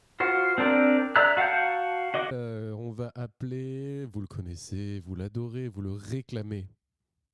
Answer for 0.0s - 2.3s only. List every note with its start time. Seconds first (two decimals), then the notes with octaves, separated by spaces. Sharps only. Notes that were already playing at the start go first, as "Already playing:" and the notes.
0.20 F4 F#4 C5
0.58 C4 D4 A#4 D5
1.16 D5 E5 A#5 E6 F#6
1.37 F#4 F5 F#5 A5 G6
2.14 F#4 D#5 D6